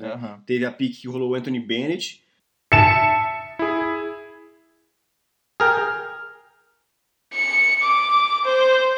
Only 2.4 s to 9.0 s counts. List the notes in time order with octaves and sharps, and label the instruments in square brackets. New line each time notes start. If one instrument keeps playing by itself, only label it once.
[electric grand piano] E5 A5 [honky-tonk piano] C#7 E7
[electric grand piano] E4 G#4
[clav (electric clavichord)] G#4 A#4 G5 [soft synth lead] F6
[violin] C#7
D6
C5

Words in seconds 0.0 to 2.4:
né? Aham. Teve a pick que rolou o Anthony Bennett,